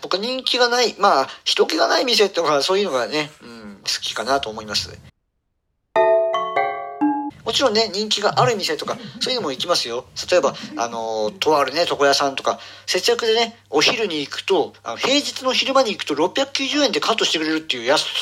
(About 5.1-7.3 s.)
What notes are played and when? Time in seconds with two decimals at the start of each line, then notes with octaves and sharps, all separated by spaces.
5.96 F#4 A4 E5 A5
6.33 F5 C#6
6.56 G#4 C#5 F5 G5
7.01 D4